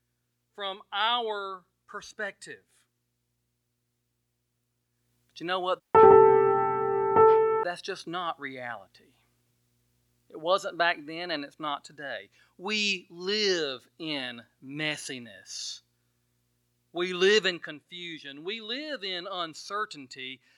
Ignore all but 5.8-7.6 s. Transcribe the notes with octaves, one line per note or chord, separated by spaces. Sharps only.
A4
G4
A4
A4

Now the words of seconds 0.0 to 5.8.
from our perspective. But you know what?